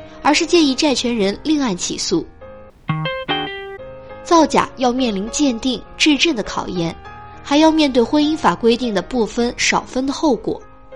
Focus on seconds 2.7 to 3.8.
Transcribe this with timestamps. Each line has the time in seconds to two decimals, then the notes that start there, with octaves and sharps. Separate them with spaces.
2.89 D#3
3.05 C5
3.28 D#2 D4 F#4 G#4 G5
3.47 G4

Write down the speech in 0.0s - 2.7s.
而是建议债权人另案起诉。